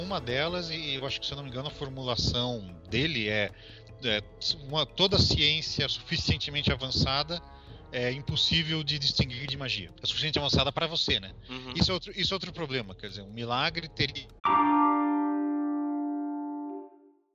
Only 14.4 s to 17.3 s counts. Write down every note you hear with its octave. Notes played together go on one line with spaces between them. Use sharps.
D4 F4 G4 A#5 D6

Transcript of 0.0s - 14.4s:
uma delas, e eu acho que, se eu não me engano, a formulação dele é, é uma, toda ciência suficientemente avançada é impossível de distinguir de magia. É suficientemente avançada para você, né? Uhum. Isso, é outro, isso é outro problema. Quer dizer, um milagre teria